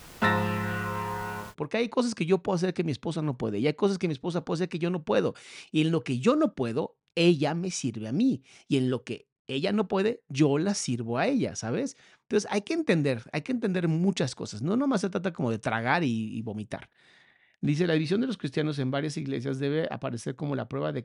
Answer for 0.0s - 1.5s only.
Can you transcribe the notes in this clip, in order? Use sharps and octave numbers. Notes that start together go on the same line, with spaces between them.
G#2 F3 E6 A6 A#6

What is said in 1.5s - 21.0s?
Porque hay cosas que yo puedo hacer que mi esposa no puede y hay cosas que mi esposa puede hacer que yo no puedo. Y en lo que yo no puedo, ella me sirve a mí. Y en lo que ella no puede, yo la sirvo a ella, ¿sabes? Entonces hay que entender, hay que entender muchas cosas. No nomás se trata como de tragar y, vomitar. Dice, la división de los cristianos en varias iglesias debe aparecer como la prueba de